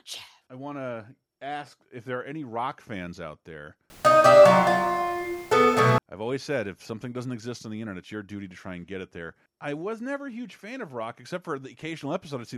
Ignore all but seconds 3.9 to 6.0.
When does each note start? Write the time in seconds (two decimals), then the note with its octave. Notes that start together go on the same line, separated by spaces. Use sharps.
4.05 D#4 D#5
4.24 D4 G4 E5
4.45 F#3 F4
4.67 F4
5.51 B3 A4
5.77 B2 F#3 A3